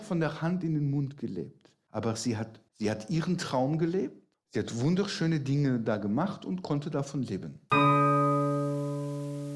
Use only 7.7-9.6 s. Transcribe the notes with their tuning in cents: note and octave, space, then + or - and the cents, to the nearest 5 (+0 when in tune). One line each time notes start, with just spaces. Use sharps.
D3 -40 D#6 +0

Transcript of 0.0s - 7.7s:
von der Hand in den Mund gelebt. Aber sie hat, sie hat ihren Traum gelebt. Sie hat wunderschöne Dinge da gemacht und konnte davon leben.